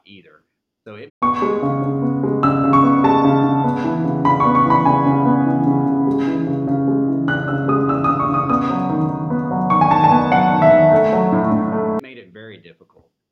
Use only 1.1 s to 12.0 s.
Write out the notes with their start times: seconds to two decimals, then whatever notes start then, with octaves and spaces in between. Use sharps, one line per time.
1.22 B3 C#6
1.42 G#3
1.62 C#3
1.82 C#3
2.02 B3
2.23 G#3
2.43 C#3 E6
2.64 C#3
2.73 C#6
2.83 B3
3.04 G#3 A5
3.25 C#3
3.44 C#3
3.64 B3
3.84 E3
4.04 C#3
4.25 C#3 B5
4.40 C#6
4.45 B3
4.55 C#6
4.66 E3 B5
4.85 C#3 G#5
5.06 C#3
5.25 B3
5.46 E3
5.67 C#3
5.86 C#3
6.07 G#3
6.27 E3
6.47 C#3
6.67 C#3
6.88 G#3
7.08 E3
7.28 C#3 F#6
7.48 C#3 E6
7.68 G#3 D#6
7.88 E3 E6
8.04 D#6
8.09 C#3
8.20 C#6
8.29 C#3
8.34 D#6
8.49 B3 D#6
8.70 F#3
8.89 D#3
9.09 D#3
9.30 B3
9.51 F#3
9.70 D#3 C#6
9.81 G#5
9.91 D#3 A5
10.04 A5
10.11 B3 G#5
10.31 F#3 F#5
10.52 D#3
10.62 E5
10.71 D#3
10.92 A3
11.13 F#3
11.32 A2
11.52 A2
11.72 A3